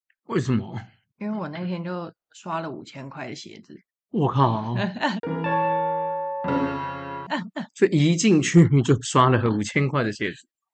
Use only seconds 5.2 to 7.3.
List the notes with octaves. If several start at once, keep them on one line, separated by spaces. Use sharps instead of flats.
E3 A#4
C#5 A5
F2 C#3